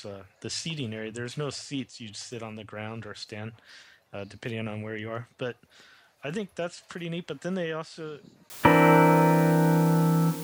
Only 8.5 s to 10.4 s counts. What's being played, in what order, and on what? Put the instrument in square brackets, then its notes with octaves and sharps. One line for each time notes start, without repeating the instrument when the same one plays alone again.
[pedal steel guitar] E3 C4 D4 A#4 B4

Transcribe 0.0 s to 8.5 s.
uh, the seating area. There's no seats; you sit on the ground or stand, uh, depending on where you are. But I think that's pretty neat. But then they also